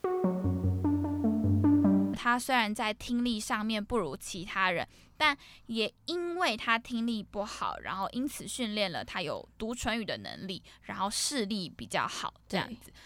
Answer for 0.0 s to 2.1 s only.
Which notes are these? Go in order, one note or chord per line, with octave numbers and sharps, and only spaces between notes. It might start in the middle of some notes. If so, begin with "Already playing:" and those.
F#4
F#3
F#2
F#2
D4
D4
A3
G2
D4
G3